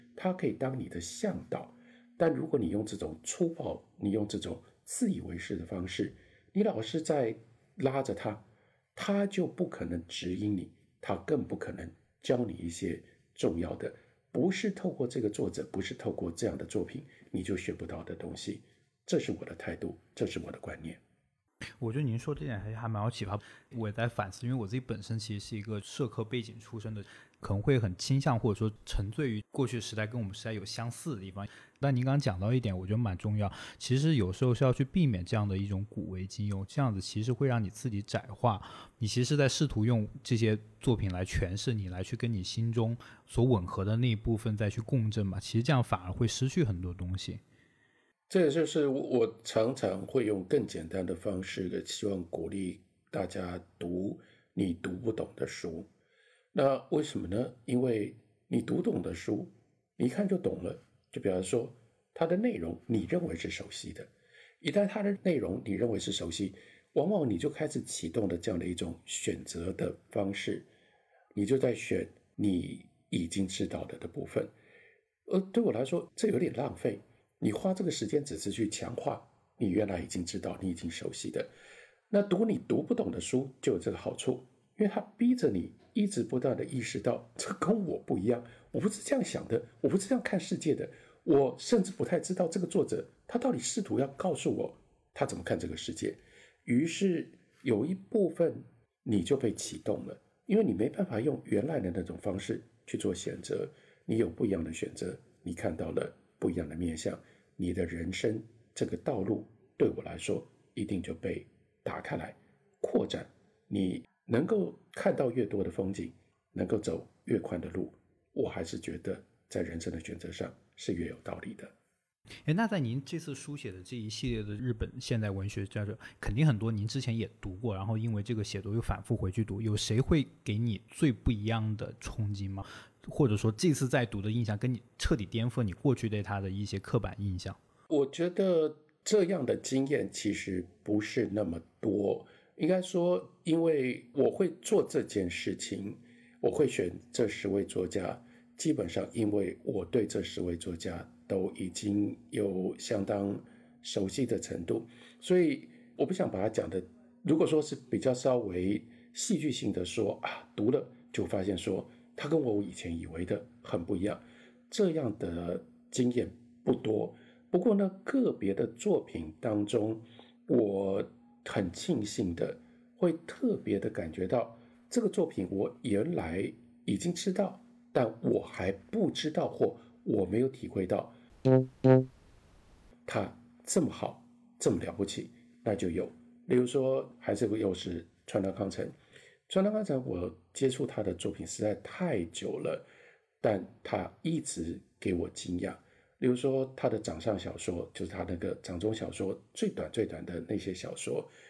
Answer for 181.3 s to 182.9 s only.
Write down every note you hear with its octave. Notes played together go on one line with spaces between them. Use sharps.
C3
C3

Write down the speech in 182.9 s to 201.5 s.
他这么好，这么了不起，那就有。例如说，还是又是川端康成。川端康成，我接触他的作品实在太久了，但他一直给我惊讶。例如说，他的掌上小说，就是他那个掌中小说，最短最短的那些小说，